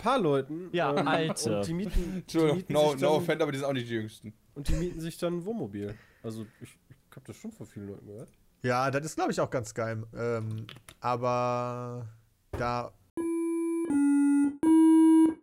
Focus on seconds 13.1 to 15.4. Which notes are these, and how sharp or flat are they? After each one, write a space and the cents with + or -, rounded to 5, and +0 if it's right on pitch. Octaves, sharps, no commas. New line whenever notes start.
E4 +20
C#4 +40
E4 -45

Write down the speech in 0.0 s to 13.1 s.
ein paar Leuten. Ja, ähm, alte. Und die mieten, die Entschuldigung, mieten, no, sich no dann, offend, aber die sind auch nicht die jüngsten. und die mieten sich dann ein Wohnmobil. Also ich, ich habe das schon von vielen Leuten gehört. Ja, das ist, glaube ich, auch ganz geil. Ähm, aber da